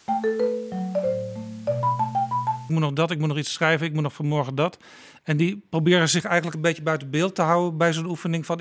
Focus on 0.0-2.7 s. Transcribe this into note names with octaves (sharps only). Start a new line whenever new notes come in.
A3 G5
A4
A3 B4
F#3
D5
A2 C5
A3
B2 D5
B5
A3 A5
G5
B2 B5
A5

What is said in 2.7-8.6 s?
moet nog dat, ik moet nog iets schrijven, ik moet nog vanmorgen dat. En die proberen zich eigenlijk een beetje buiten beeld te houden bij zo'n oefening van